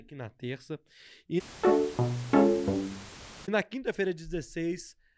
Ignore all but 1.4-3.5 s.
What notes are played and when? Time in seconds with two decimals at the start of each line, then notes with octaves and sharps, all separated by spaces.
1.63 A3 D4 F#4 A4
1.99 B2
2.33 G#3 C#4 F4 A4
2.68 G2